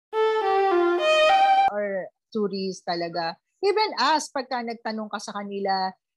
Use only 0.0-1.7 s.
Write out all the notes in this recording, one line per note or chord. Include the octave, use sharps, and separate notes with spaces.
A4
G4
F4
D#5
G5